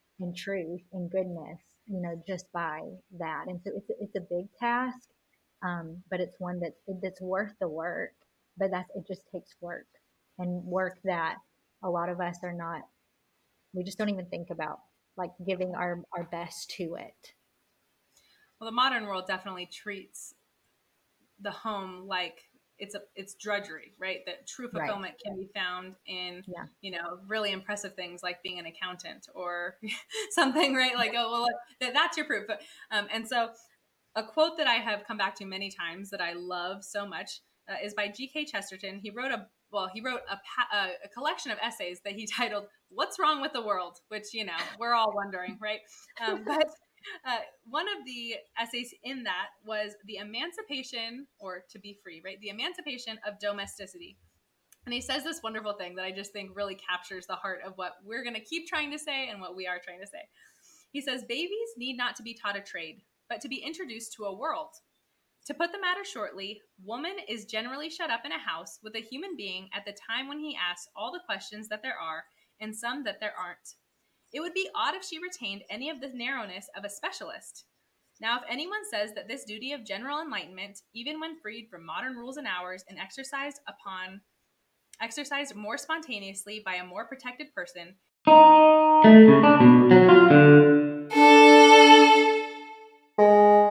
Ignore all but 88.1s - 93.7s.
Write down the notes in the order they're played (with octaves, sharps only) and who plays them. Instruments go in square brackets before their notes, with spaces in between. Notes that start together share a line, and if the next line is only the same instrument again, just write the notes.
[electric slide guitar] D#4
A3
C#3
D4
B2
F#3
F4
D3
[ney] D4 [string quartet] A4
[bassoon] G#3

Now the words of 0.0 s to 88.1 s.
and truth and goodness? You know, just by that. And so it's it's a big task, um, but it's one that's that's worth the work. But that's it. Just takes work and work that a lot of us are not. We just don't even think about like giving our our best to it well the modern world definitely treats the home like it's a it's drudgery right? That true fulfillment right. can be found in yeah. you know really impressive things like being an accountant or something right? Like oh well that, that's your proof. But, um, and so a quote that i have come back to many times that i love so much uh, is by gk chesterton. He wrote a well he wrote a, a collection of essays that he titled what's wrong with the world? which you know we're all wondering right? Um, but uh, one of the essays in that was the emancipation, or to be free, right? The emancipation of domesticity. And he says this wonderful thing that I just think really captures the heart of what we're going to keep trying to say and what we are trying to say. He says, Babies need not to be taught a trade, but to be introduced to a world. To put the matter shortly, woman is generally shut up in a house with a human being at the time when he asks all the questions that there are and some that there aren't. It would be odd if she retained any of the narrowness of a specialist. Now, if anyone says that this duty of general enlightenment, even when freed from modern rules and hours and exercised upon exercised more spontaneously by a more protected person,